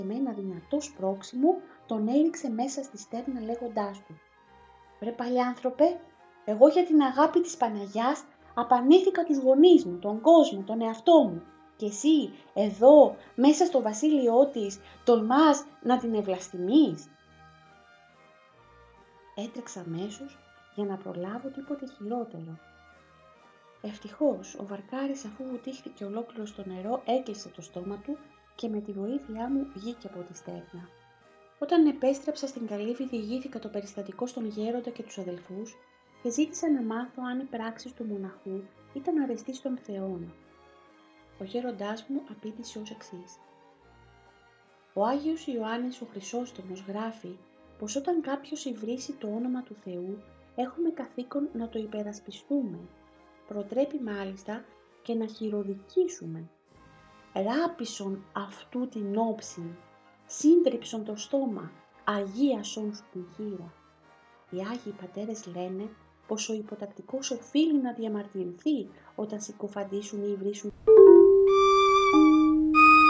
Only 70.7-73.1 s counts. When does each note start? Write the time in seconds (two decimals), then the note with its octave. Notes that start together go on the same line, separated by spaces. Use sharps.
70.87 A4
70.97 G4
71.07 F4
71.16 G4
71.50 D6
72.13 D#4
72.76 D#6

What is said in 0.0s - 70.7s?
με ένα δυνατό σπρόξιμο τον έριξε μέσα στη στέρνα λέγοντάς του «Βρε παλιάνθρωπε, εγώ για την αγάπη της Παναγιάς απανήθηκα τους γονείς μου, τον κόσμο, τον εαυτό μου και εσύ εδώ μέσα στο βασίλειό της τολμάς να την ευλαστημείς». Έτρεξα αμέσως για να προλάβω τίποτε χειρότερο. Ευτυχώς, ο Βαρκάρης αφού βουτήχθηκε ολόκληρο στο νερό έκλεισε το στόμα του και με τη βοήθειά μου βγήκε από τη στέγνα. Όταν επέστρεψα στην καλύβη διηγήθηκα το περιστατικό στον γέροντα και τους αδελφούς και ζήτησα να μάθω αν οι πράξεις του μοναχού ήταν αρεστοί στον Θεό. Ο γέροντάς μου απήντησε ως εξής. Ο Άγιος Ιωάννης ο Χρυσόστομος γράφει πως όταν κάποιος υβρίσει το όνομα του Θεού έχουμε καθήκον να το υπερασπιστούμε. Προτρέπει μάλιστα και να χειροδικήσουμε. Ράπισον αυτού την όψη, σύντριψον το στόμα, αγίασον σου τη γύρα. Οι Άγιοι Πατέρες λένε πως ο υποτακτικός οφείλει να διαμαρτυρηθεί όταν συκοφαντήσουν ή βρίσουν